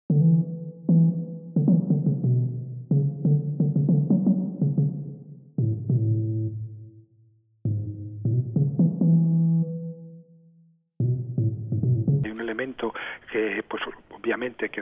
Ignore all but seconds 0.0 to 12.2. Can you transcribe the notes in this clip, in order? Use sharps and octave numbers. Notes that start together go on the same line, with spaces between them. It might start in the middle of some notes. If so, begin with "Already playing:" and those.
D3
E3
E3
D3
F#3
E3
D3
C#3
B2
C#3
D3
D3
C#3
E3
D3
F#3
F#3
C#3
C#3
B2
A2
B2
A2
G#2
A2
B2
C#3
E3
E3
A2
B2
A2
G#2
B2
A2
C#3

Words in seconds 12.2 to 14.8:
hay un elemento que, pues obviamente, que